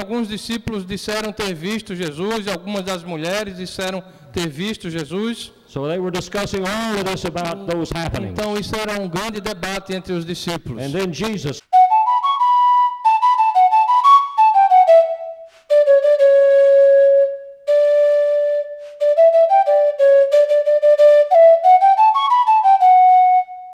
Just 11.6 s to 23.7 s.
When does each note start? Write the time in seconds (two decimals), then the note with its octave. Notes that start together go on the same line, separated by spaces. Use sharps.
11.72 F#5
11.90 A5
12.06 B5
12.23 C#6
12.39 B5
13.04 A5
13.22 B5
13.38 A5
13.54 F#5
13.71 A5
13.88 B5
14.04 C#6
14.37 A5
14.54 G5
14.70 F#5
14.87 E5
15.69 D5
15.86 C#5
16.02 D5
16.19 C#5
17.67 D5
19.00 D5
19.16 E5
19.32 E5
19.49 G5
19.66 D5
19.98 C#5
20.31 D5
20.48 D5
20.65 D5
20.81 D5
20.97 D5
21.30 F#5
21.34 E5
21.63 F#5
21.81 G5
21.97 A5
22.14 C#6
22.30 B5
22.46 A5
22.63 G5
22.80 F#5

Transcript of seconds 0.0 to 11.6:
alguns discípulos disseram ter visto Jesus, e algumas das mulheres disseram ter visto Jesus. So they were discussing all of this about those happenings. Então isso era um grande debate entre os discípulos. And then Jesus